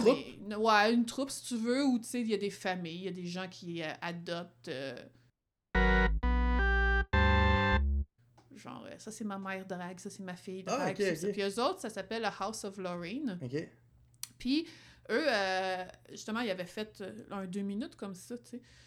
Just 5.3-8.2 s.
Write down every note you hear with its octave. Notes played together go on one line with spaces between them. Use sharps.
G#1 F#3 A#4 B4
A#1 B3
G4
D2 G2 C5 A5
C#2